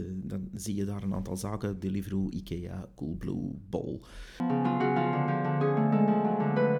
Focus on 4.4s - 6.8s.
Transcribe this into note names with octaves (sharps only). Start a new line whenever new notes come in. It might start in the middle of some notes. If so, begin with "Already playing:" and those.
Already playing: F3 B3
C#3
F#3 F4
C#3 F#4
F3 F4
D3
F3
D3
C#4 G#4
A3
G#3 A4
F3
F#3
D3
A3 B4